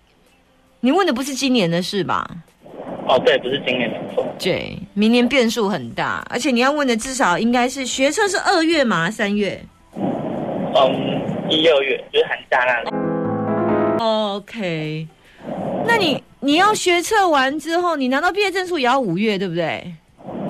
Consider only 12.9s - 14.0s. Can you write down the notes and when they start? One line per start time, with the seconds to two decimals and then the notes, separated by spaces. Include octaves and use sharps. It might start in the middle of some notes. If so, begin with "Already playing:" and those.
Already playing: E3 G#3 C4
13.03 E3
13.24 A2
13.47 G#3 E4
13.58 F4
13.68 G#3 D#4
13.80 E4